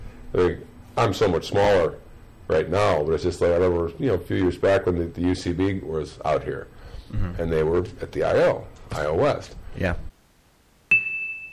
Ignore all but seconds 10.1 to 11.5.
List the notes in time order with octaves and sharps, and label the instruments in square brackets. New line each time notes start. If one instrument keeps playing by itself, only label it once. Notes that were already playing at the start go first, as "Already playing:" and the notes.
[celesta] E7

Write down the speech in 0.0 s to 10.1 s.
I think I'm so much smaller right now, but it's just like I remember, you know, a few years back when the, the UCB was out here, and they were at the IO, IO West, Yeah.